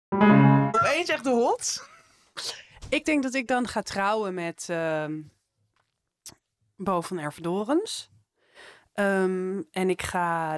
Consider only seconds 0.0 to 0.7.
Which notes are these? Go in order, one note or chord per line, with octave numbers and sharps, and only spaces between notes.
G3
G#3
C#3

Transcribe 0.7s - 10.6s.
opeens echt de hot. Ik denk dat ik dan ga trouwen met ehm Bo van Ervedorens. Ehm, en ik ga